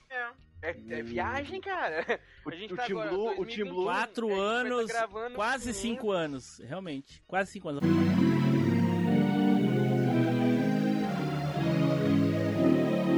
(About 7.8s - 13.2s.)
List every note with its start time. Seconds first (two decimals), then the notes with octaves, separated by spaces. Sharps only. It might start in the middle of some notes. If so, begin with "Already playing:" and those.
Already playing: G2 D#3 F#3 B3 E4 C6
8.05 C#3 F#3 A3 C4 E4 B5
8.54 G#2 F3 A#3 A#5
9.03 D3 G3 A#3 D4 F#5
9.52 C3 F3 G#3 F#5
10.02 B2 G#3 B3 E4 G5
10.52 D#3 G#3 C4
11.00 D#2 D3 F#3 F5
11.50 E2 C#3 E3 G#3 C#4 D#5
11.99 G#2 E3 G#3 C#4 D#5
12.49 D3 F#3 A3 C4 E4